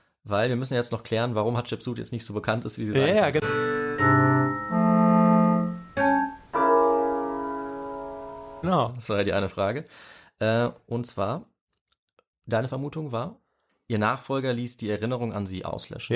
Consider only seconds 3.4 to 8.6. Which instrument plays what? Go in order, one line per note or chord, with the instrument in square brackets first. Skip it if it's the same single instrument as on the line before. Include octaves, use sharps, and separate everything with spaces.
[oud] B2 D3
[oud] G#2 [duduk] C3 [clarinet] D4 [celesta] E6 A#6
[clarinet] F3 [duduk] A3
[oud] C#4 [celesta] A5 G6 G#6
[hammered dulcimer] C#3 E4 A#4 D6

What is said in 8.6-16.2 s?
genau. Das war ja die eine Frage. Äh, und zwar, deine Vermutung war, ihr Nachfolger ließ die Erinnerung an sie auslöschen.